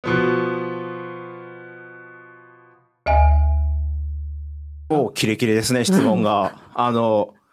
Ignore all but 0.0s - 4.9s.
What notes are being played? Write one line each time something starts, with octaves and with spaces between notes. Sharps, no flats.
B2 F3 B3
D2 E5 G#5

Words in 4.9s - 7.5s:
今日キレキレですね質問が。あの